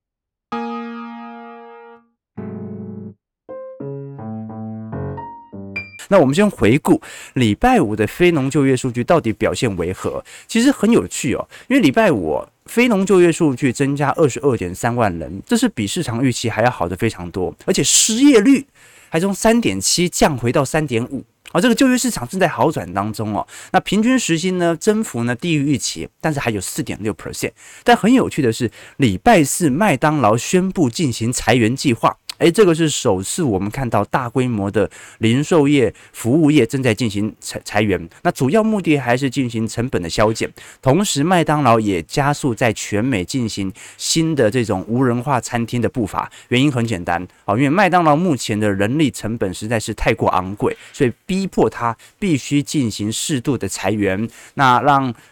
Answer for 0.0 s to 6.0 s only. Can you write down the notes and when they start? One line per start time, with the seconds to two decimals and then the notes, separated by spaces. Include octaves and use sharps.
0.52 A#3 G#5 D#6
2.37 G#2 C3 F#3 G#3 A3
3.49 C5
3.80 C#3
4.18 A2
4.49 A2
4.92 F#1
5.17 A#5
5.53 G2
5.76 D7